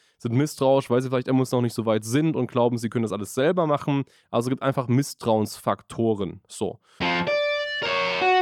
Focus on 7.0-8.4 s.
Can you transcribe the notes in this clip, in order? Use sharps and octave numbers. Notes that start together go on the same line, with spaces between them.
F2 F3
D5
A#4 C#5
F#4